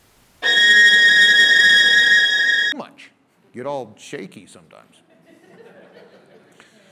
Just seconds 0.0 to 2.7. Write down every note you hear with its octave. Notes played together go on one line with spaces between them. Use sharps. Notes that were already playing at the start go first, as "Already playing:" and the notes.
G#6 A#6